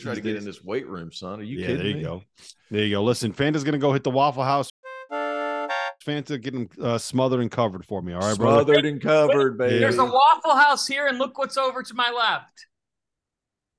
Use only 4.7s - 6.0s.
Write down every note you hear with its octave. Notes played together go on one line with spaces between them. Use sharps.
C5
D4 A4 F5
C#5 F5 G5 A5 A#5